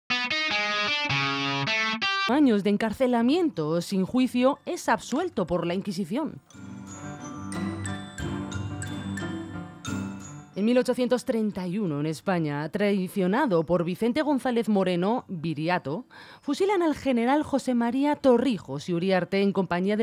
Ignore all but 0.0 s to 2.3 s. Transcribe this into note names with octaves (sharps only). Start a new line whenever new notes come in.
B3
D#4
G#3
D4
C#3
A3
G4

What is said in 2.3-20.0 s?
años de encarcelamiento sin juicio, es absuelto por la Inquisición. En 1831, en España, traicionado por Vicente González Moreno, Viriato, fusilan al general José María Torrijos y Uriarte en compañía de